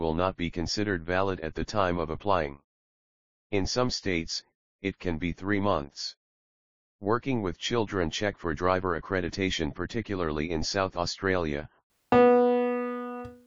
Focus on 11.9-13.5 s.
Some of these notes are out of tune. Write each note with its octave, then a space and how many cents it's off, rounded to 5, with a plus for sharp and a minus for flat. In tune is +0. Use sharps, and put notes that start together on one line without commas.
B3 -15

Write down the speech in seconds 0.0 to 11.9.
will not be considered valid at the time of applying. In some states, it can be three months. Working with children check for driver accreditation particularly in South Australia,